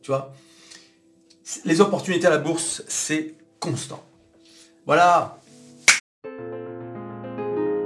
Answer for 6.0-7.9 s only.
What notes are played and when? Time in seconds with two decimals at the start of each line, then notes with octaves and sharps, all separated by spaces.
6.24 C4 A4
6.38 A#2
6.52 C4
6.66 A#2
6.80 A#2
6.95 G#3
7.10 A#2
7.24 C4
7.38 G#3 G#4
7.51 F3
7.56 D#4
7.66 A#2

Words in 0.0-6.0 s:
Tu vois Les opportunités à la bourse, c'est constant. Voilà.